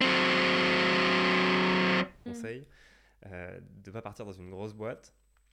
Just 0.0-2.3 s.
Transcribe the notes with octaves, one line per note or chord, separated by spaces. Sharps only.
F#3 C4